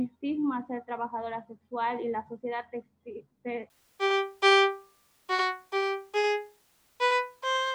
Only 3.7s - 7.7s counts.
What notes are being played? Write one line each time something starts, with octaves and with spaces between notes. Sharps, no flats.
G4
G4
F#4
G4
G#4
B4
C5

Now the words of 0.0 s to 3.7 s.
estigma ser trabajadora sexual y la sociedad te,